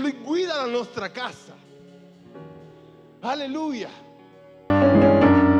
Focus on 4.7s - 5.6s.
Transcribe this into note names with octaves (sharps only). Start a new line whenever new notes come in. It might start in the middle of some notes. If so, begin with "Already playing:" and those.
Already playing: G2 D4
C#4
E3 G#3
C#4
F#2 D4